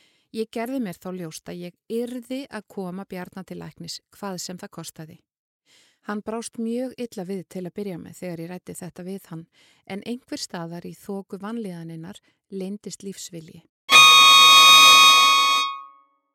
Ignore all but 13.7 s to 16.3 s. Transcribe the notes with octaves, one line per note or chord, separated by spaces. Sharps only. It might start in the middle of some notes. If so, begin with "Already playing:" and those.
C#6 D#6